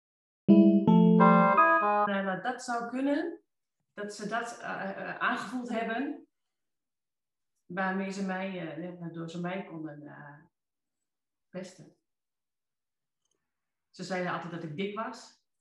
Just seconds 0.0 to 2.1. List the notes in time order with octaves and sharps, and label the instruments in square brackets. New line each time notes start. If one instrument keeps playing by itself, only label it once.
[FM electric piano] G3 G#3 E4
F3 A3 A4
[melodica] G3 C5
[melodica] E4 [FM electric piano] D#6
[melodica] G#3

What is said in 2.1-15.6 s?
eh, nou, dat zou kunnen. Dat ze dat eh, eh, aangevoeld hebben, waarmee ze mij, waardoor ze mij konden pesten. Ze zeiden altijd dat ik dik was.